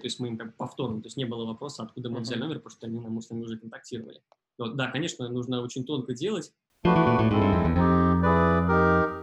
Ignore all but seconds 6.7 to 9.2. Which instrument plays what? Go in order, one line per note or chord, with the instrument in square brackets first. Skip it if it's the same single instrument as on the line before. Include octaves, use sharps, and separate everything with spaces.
[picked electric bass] F3 [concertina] A3 D4 F#4 B4
[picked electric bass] E3
A#2
A2
[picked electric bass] G#2 [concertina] G#3 C4 E4 A4
[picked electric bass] G2
F2
E2
[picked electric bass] F2 [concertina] C4 D#4 G4
[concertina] E4 G#4 B4 D5
D#4 G4 A#4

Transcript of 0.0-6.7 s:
то есть мы им как повторно, то есть не было вопроса, откуда мы взяли номер, потому что они нам, с ними уже контактировали. Вот, да, конечно, нужно очень тонко делать.